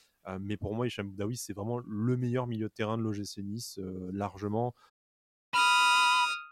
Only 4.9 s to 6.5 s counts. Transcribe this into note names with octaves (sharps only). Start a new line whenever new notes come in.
B5 D#6 F6